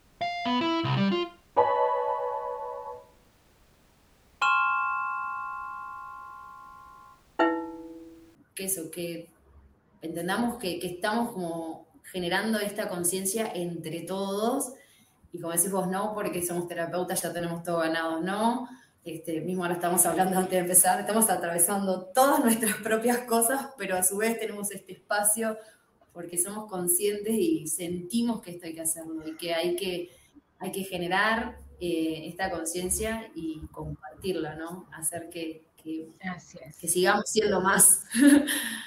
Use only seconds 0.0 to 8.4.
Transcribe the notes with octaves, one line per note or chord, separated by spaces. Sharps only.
F5
B3
E4
C2
G3
F4
B4 C#5 D#5 G#5 A5 B5
G#5 C6 C#6 F6 E7
D#4 E4 B4 E5 G5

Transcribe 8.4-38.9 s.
que eso, que entendamos que, que estamos como generando esta conciencia entre todos, y como decís vos, no, porque somos terapeutas, ya tenemos todo ganado, no. Este, mismo ahora estamos hablando antes de empezar, estamos atravesando todas nuestras propias cosas, pero a su vez tenemos este espacio porque somos conscientes y sentimos que esto hay que hacerlo y que hay que hay que generar eh, esta conciencia y compartirla, ¿no? Hacer que, que, que sigamos siendo más.